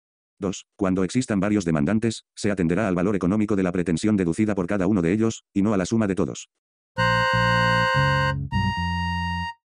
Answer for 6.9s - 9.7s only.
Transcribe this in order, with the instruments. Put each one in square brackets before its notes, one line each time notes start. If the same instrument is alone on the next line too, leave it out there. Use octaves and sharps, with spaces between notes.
[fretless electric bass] A#1 [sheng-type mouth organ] C5 A#5 F#6
[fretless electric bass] A#1
F#1 C#2 C#3
[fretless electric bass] B1 G2 F#3 [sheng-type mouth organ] A#5
[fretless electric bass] F2